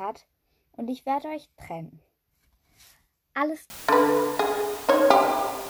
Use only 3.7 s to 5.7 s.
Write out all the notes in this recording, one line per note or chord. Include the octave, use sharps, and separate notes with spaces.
D3 B4
G#4
D#4 C#5
G4